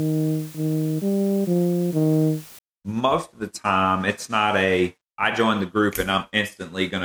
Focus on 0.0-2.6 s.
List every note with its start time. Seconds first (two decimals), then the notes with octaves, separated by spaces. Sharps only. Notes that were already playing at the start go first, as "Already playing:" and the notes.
Already playing: D#3
0.56 D#3
1.02 G3
1.47 F3
1.93 D#3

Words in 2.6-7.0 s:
Most of the time, it's not a I join the group and I'm instantly going